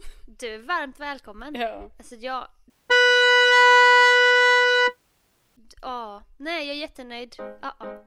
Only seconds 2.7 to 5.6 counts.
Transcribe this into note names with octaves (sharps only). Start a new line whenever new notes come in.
B4 B5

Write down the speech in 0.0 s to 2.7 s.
du är varmt välkommen. Ja. Alltså jag,